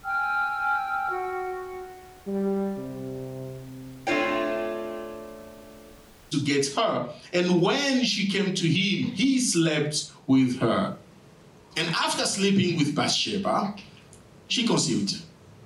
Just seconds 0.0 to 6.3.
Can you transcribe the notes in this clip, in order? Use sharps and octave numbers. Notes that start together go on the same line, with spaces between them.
G5 G#5 E6 F6
F#4
G3
C3
A3 C4 D4 F4 C#5 G5